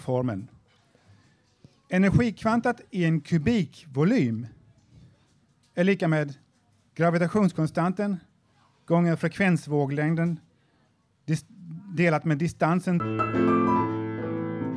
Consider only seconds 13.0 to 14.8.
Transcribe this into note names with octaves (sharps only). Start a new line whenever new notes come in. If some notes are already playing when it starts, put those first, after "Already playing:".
Already playing: A2 E6
E6
F3 A3 C4
D6
B5
A2 A5
E3 B3
C3